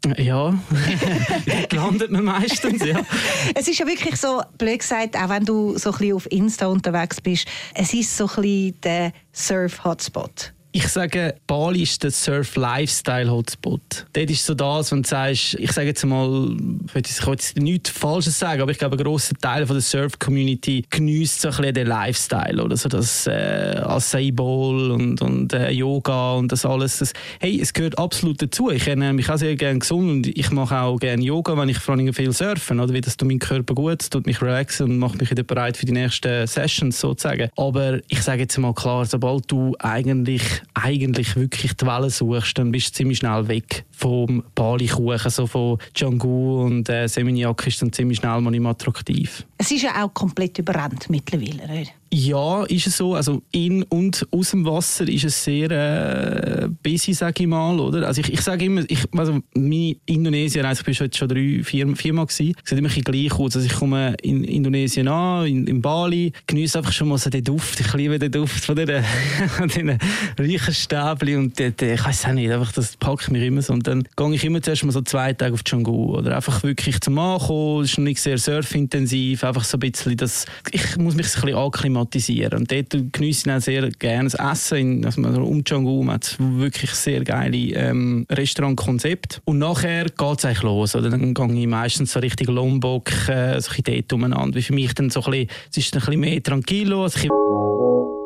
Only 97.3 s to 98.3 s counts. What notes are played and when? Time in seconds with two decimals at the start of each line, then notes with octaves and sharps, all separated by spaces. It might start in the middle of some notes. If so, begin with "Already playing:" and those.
Already playing: D#4 G#4 C#5 G#5 C#6
97.48 G#2
97.77 B2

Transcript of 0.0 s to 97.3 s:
Ja, dort landet man meistens, ja. Es ist ja wirklich so, blöd gesagt, auch wenn du so ein bisschen auf Insta unterwegs bist, es ist so ein bisschen der Surf-Hotspot. Ich sage, Bali ist der Surf-Lifestyle-Hotspot. Dort ist so das, wenn du sagst, ich sage jetzt mal, ich will jetzt nichts Falsches sagen, aber ich glaube, ein grosser Teil von der Surf-Community genießt so ein bisschen den Lifestyle, oder so das äh, Acai Bowl und, und äh, Yoga und das alles. Das, hey, es gehört absolut dazu. Ich ernähre mich auch sehr gerne gesund und ich mache auch gerne Yoga, wenn ich vor allem viel surfen, oder wie das tut meinen Körper gut, tut mich relaxen und macht mich wieder bereit für die nächsten Sessions sozusagen. Aber ich sage jetzt mal klar, sobald du eigentlich eigentlich wirklich die Welle suchst, dann bist du ziemlich schnell weg vom Bali-Kuchen, so von Django und äh, Seminiak ist dann ziemlich schnell mal nicht mehr attraktiv. Es ist ja auch komplett überrannt mittlerweile, oder? Ja, ist es so. Also in und aus dem Wasser ist es sehr äh, busy, sage ich mal. Oder? Also ich, ich sage immer, ich, also meine Indonesien, also ich bin jetzt schon drei, vier, vier Mal gewesen, sieht immer ein gleich aus. Also ich komme in Indonesien an, in, in Bali, genieße einfach schon mal so den Duft. Ich liebe den Duft von diesen, diesen reichen Stäbchen und die, die, ich weiß auch nicht, einfach das packt mich immer so. Und dann gehe ich immer zuerst mal so zwei Tage auf Django oder einfach wirklich zum Ankommen. Ist nicht sehr surfintensiv, einfach so ein bisschen das, ich muss mich ein bisschen anklimatisieren thematisieren. Und dort genieße ich auch sehr gerne das Essen. In, also um Canggu hat wirklich sehr geile ähm, Restaurantkonzepte. Und nachher geht es los. Oder? Dann gehe ich meistens so Richtung Lombok, äh, so ein dort umeinander. Wie für mich dann so ein bisschen, es ist ein bisschen mehr tranquilo, ein bisschen